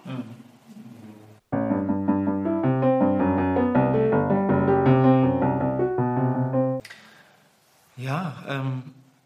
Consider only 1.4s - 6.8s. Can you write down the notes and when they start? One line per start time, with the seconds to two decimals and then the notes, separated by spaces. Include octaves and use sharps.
1.52 A1
1.70 G2
1.89 G2
2.08 G2
2.27 G2
2.45 E4
2.63 C3
2.82 C4
3.01 G2
3.19 F#2
3.38 F#2
3.56 B3
3.75 C2
3.94 A3
4.12 G1
4.30 G3
4.49 F#1
4.68 G4
4.86 C3
5.04 C4
5.23 F#2
5.42 C2
5.60 C2
5.79 F#4
5.98 B2
6.16 C3
6.35 C3
6.53 C4